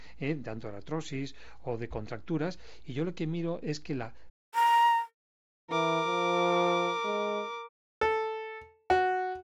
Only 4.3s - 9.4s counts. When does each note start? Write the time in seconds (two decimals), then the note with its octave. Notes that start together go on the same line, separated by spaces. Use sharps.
4.55 A#5
5.71 E3 A#4 D6
6.07 F3
7.05 G#3
8.01 A4
8.90 F#4